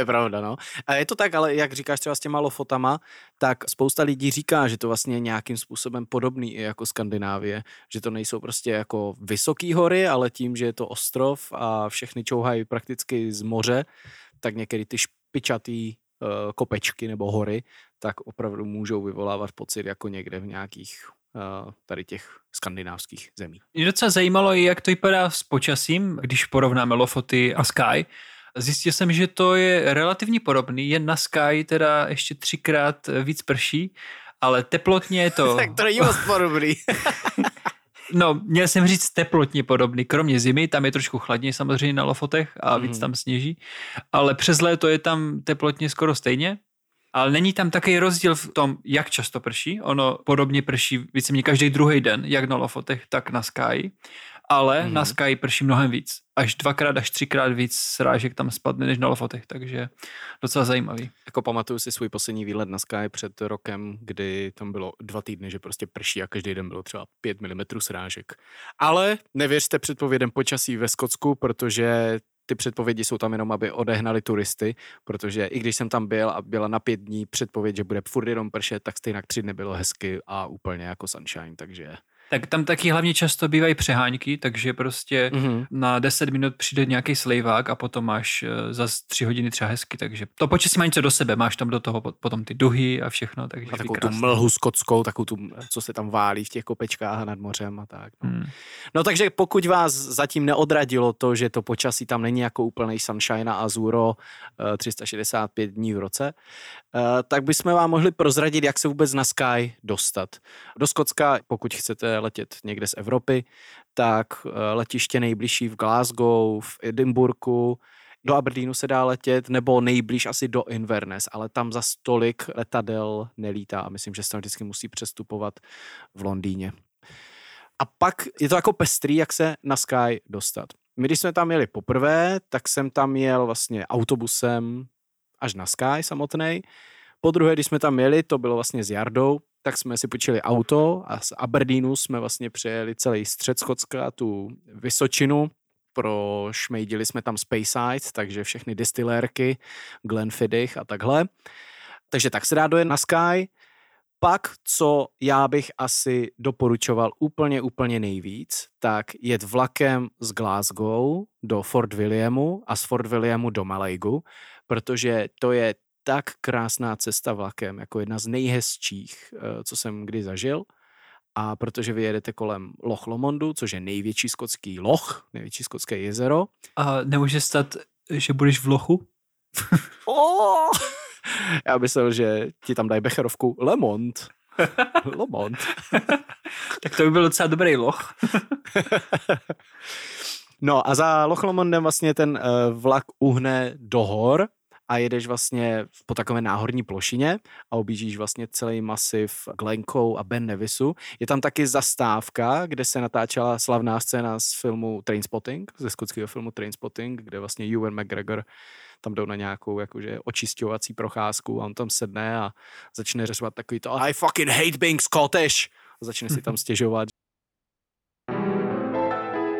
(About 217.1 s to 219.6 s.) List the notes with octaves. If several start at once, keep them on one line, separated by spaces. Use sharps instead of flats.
B2 E3 G3 G#3
A2 C4
E4 A4 C5 E5 A5
B4 F#5 G5 E6 A6
E4 G#4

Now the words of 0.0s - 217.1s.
je pravda, no. A je to tak, ale jak říkáš třeba s těma lofotama, tak spousta lidí říká, že to vlastně je nějakým způsobem podobný i jako Skandinávie, že to nejsou prostě jako vysoký hory, ale tím, že je to ostrov a všechny čouhají prakticky z moře, tak některé ty špičatý uh, kopečky nebo hory, tak opravdu můžou vyvolávat pocit jako někde v nějakých uh, tady těch skandinávských zemí. Mě docela zajímalo, jak to vypadá s počasím, když porovnáme Lofoty a Sky. Zjistil jsem, že to je relativně podobný, jen na Sky teda ještě třikrát víc prší, ale teplotně je to... tak to není moc podobný. No, měl jsem říct teplotně podobný, kromě zimy, tam je trošku chladněji samozřejmě na Lofotech a mm. víc tam sněží, ale přes léto je tam teplotně skoro stejně, ale není tam takový rozdíl v tom, jak často prší. Ono podobně prší víceméně každý druhý den, jak na Lofotech, tak na Sky ale mm-hmm. na Sky prší mnohem víc. Až dvakrát, až třikrát víc srážek tam spadne než na Lofotech, takže docela zajímavý. Jako pamatuju si svůj poslední výlet na Sky před rokem, kdy tam bylo dva týdny, že prostě prší a každý den bylo třeba 5 mm srážek. Ale nevěřte předpovědem počasí ve Skotsku, protože ty předpovědi jsou tam jenom, aby odehnali turisty, protože i když jsem tam byl a byla na pět dní předpověď, že bude furt jenom pršet, tak stejně tři dny bylo hezky a úplně jako sunshine, takže Tak tam taky hlavně často bývají přeháňky, takže prostě mm-hmm. na 10 minut přijde nějaký slejvák a potom máš eh, za 3 hodiny třeba hezky, takže to počasí má něco do sebe, máš tam do toho potom ty duhy a všechno. Takže a takovou tu mlhu skotskou, takovou tu, co se tam válí v těch kopečkách nad mořem a tak. No. Hmm. no takže pokud vás zatím neodradilo to, že to počasí tam není jako úplný sunshine a azuro 365 dní v roce, eh, tak bychom vám mohli prozradit, jak se vůbec na Sky dostat. Do Skotska, pokud chcete letět někde z Evropy, tak eh, letiště nejbližší v Glasgow, v Edinburghu, do Aberdeenu se dá letět, nebo nejblíž asi do Inverness, ale tam za stolik letadel nelítá a myslím, že se tam vždycky musí přestupovat v Londýně. A pak je to jako pestrý, jak se na Sky dostat. My, když jsme tam jeli poprvé, tak jsem tam jel vlastně autobusem až na Sky samotný. Po druhé, když jsme tam jeli, to bylo vlastně s Jardou, tak jsme si počili auto a z Aberdeenu jsme vlastně přejeli celý střed Skotska, tu Vysočinu, prošmejdili jsme tam Speyside, takže všechny distilérky, Glenfiddich a takhle. Takže tak se dá dojet na Sky. Pak, co já bych asi doporučoval úplně, úplně nejvíc, tak jet vlakem z Glasgow do Fort Williamu a z Fort Williamu do Malaygu, protože to je tak krásná cesta vlakem, jako jedna z nejhezčích, eh, co jsem kdy zažil. A protože vy jedete kolem Loch Lomondu, což je největší skotský loch, největší skotské jezero. A nemůže stát, že budeš v lochu? oh! Já myslel, že ti tam dají becherovku Lemont. Lemont. tak to by byl docela dobrý loch. no a za Loch Lomondem vlastně ten uh, vlak uhne do hor a jedeš vlastně po takové náhorní plošině a objíždíš vlastně celý masiv Glencoe a Ben Nevisu. Je tam taky zastávka, kde se natáčela slavná scéna z filmu Trainspotting, ze skotského filmu Trainspotting, kde vlastně Ewan McGregor tam jdou na nějakou jakože očišťovací procházku a on tam sedne a začne řešovat takový to I fucking hate being Scottish a začne si tam stěžovat,